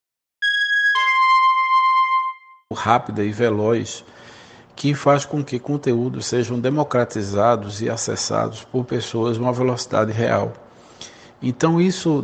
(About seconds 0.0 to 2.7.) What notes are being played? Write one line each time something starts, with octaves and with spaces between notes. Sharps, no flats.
G#6
C6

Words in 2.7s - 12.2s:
rápida e veloz que faz com que conteúdos sejam democratizados e acessados por pessoas numa velocidade real. Então, isso,